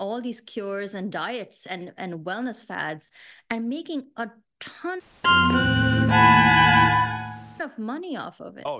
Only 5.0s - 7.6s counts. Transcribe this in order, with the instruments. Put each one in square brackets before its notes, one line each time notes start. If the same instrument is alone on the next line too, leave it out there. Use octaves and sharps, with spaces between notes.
[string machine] F2 B3 [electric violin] C6 F6
[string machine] D#2 A2 [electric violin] C4 F#6
[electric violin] F#5 G#5 [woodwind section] A5 B5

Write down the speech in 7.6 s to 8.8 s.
of money off of it. Oh